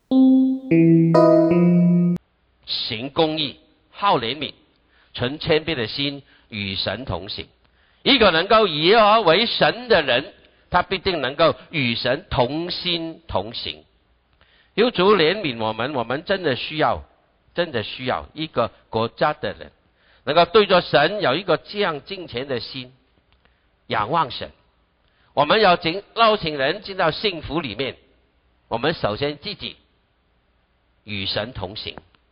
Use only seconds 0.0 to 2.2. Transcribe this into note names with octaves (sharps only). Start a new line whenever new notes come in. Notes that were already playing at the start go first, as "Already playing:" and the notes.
C4
E3
E4 F4 B4 D#5
F3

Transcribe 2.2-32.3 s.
行公义、好怜悯、存谦卑的心，与神同行。一个能够以耶和华为神的人，他必定能够与神同心同行。有主怜悯我们，我们真的需要，真的需要一个国家的人，能够对着神有一个这样敬虔的心，仰望神。我们要请邀请人进到幸福里面，我们首先自己与神同行，